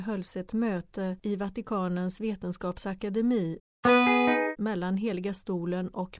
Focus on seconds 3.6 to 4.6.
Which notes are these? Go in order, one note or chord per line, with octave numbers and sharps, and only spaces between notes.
B3 B4
G#4
D#4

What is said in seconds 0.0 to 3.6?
hölls ett möte i Vatikanens vetenskapsakademi